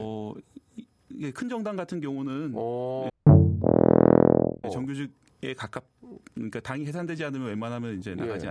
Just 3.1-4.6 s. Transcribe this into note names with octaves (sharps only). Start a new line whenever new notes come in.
F#2 A2 D3
E1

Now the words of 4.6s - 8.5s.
예, 정규직 에 가깝 그러니까 당이 해산되지 않으면 웬만하면 이제 나가지 예.